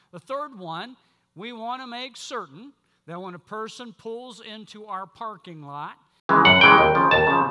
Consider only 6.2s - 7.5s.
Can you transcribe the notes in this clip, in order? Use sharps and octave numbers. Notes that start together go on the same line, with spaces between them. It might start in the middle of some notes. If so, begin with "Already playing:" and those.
C#3 E3 G#3
F#2 F#5
C#3 E3 G#3 G5
D#2
C#3 F3
D#2 A5
C#3 F3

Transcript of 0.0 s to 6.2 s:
The third one, we want to make certain that when a person pulls into our parking lot,